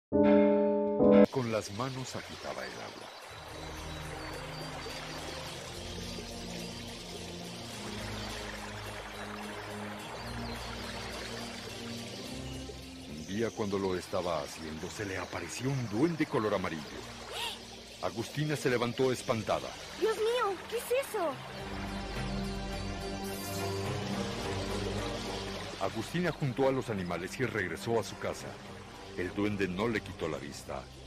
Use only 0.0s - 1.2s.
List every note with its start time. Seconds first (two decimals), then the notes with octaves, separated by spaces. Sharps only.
0.12 G#3 D4 G#4
0.99 G#3 B3 D4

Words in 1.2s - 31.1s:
con las manos agitaba el agua. Un día cuando lo estaba haciendo se le apareció un duende color amarillo. Agustina se levantó espantada. Dios mío, ¿qué es eso? Agustina juntó a los animales y regresó a su casa. El duende no le quitó la vista